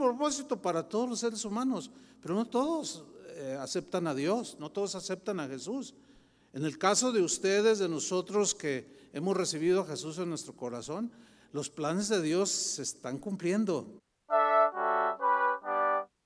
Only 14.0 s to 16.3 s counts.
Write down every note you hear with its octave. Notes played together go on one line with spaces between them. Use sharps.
D4 A4 E5
G3 C#4 F#4 A4 E5
C#4 G4 B4
G3 B3 D4 G4 D5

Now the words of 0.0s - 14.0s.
propósito para todos los seres humanos, pero no todos eh, aceptan a Dios, no todos aceptan a Jesús. En el caso de ustedes, de nosotros que hemos recibido a Jesús en nuestro corazón, los planes de Dios se están cumpliendo